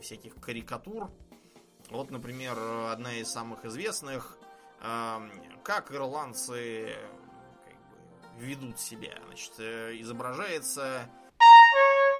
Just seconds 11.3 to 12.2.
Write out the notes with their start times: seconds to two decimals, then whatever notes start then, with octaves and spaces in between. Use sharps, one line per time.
11.41 A#5
11.74 C#5